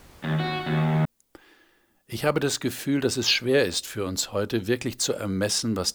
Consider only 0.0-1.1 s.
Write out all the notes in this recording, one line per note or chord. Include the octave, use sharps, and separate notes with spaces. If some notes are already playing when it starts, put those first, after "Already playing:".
D#2
F#4
D#2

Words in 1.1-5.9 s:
Ich habe das Gefühl, dass es schwer ist für uns heute wirklich zu ermessen, was